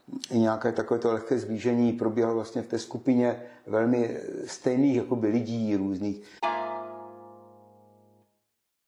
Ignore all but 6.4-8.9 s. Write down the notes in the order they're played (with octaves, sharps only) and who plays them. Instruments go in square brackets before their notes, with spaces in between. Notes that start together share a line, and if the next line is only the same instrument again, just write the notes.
[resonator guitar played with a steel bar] G#2 A#3 F4 E5 G#5 A#5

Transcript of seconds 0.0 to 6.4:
i nějaké takové to lehké zblížení probíhalo vlastně v té skupině velmi stejných jakoby lidí různých,